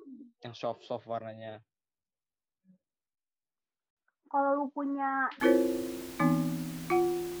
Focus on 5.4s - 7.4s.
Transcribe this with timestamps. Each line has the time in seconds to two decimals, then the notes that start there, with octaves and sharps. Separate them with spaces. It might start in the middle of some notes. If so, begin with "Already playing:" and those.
5.41 C4 E4 F4 A#4 C5 C#5
6.20 E3 B3 C4 D#4
6.90 F4 F#5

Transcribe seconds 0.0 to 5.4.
yang soft soft warnanya. Kalau lu punya